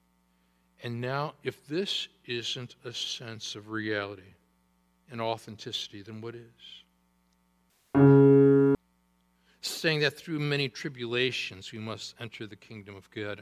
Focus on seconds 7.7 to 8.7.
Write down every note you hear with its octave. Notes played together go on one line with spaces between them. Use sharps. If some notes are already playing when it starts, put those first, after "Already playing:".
C#3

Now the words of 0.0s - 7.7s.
And now, if this isn't a sense of reality and authenticity, then what is?